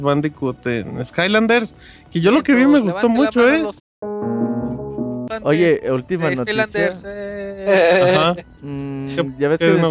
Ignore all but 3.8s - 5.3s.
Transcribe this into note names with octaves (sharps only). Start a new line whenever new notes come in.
G#3
A#2
B2
C#2
G#3
B2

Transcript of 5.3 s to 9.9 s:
Oye, última noticia. Skylanders, eh. Ajá. Mm, ¿Qué- ya ves que no?